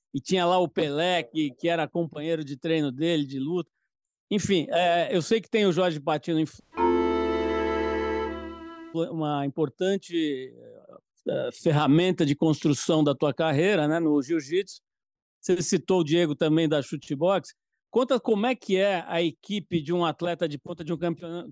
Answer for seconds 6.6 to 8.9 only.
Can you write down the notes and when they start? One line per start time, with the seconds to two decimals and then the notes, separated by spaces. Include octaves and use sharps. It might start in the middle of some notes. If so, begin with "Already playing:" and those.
6.77 D2 C4 E4 F4 A4 A#5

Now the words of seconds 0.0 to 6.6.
e tinha lá o Pelé, que, que era companheiro de treino dele, de luta. Enfim, é, eu sei que tem o Jorge Patino